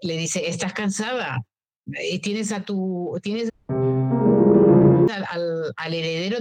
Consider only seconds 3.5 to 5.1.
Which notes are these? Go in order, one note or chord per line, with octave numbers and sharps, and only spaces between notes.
C3
A#3
G#3
E3 G3
F3 G#3
E3 G3
C#3 F3
C#3 F3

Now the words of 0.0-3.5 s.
le dice, ¿estás cansada? Y tienes a tu, tienes